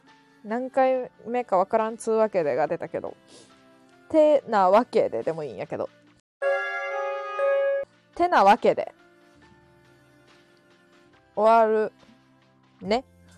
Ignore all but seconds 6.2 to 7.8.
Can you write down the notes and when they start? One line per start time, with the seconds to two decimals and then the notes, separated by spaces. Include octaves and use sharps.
6.42 G4 C#5 F5
6.90 G4 G#4
7.39 C#5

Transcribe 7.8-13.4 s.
てなわけで。終わる。ね。